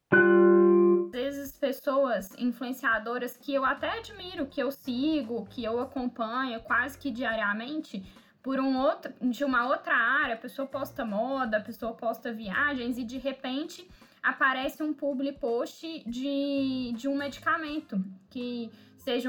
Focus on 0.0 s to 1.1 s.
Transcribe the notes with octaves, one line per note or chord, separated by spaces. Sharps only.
G3 F4 F#6